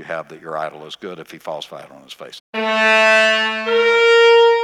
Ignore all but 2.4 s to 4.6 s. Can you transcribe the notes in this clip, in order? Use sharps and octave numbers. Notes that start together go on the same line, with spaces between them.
A3
A#4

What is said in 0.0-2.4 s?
have that your idol is good if he falls flat on his face.